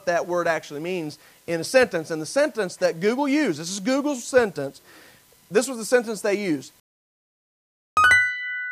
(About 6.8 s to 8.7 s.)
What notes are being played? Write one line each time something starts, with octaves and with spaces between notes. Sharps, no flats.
D#6
F#6
B6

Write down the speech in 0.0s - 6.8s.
that word actually means in a sentence. And the sentence that Google used, this is Google's sentence, this was the sentence they used.